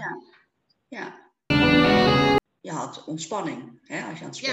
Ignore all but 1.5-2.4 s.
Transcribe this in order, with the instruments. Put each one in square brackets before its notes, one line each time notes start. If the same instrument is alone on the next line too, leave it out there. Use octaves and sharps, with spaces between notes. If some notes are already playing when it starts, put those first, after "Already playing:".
Already playing: [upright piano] E2 C#3 G#3 [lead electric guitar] D4
[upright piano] B3
[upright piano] G#3 [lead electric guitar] F#4
[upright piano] C#3 [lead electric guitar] G#4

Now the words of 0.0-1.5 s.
Ja. ja.